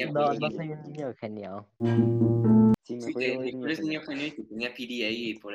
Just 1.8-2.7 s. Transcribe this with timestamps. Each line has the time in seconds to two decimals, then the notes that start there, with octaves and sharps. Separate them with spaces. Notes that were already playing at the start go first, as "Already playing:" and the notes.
Already playing: A#2
1.97 A#2
2.21 A#2
2.44 A3